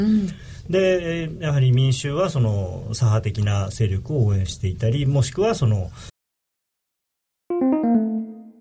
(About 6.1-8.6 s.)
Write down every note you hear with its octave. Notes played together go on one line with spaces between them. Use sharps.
F4
C4
D#4
A#3
A3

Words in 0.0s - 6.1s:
うんでやはり民衆はその左派的な勢力を応援していたりもしくはその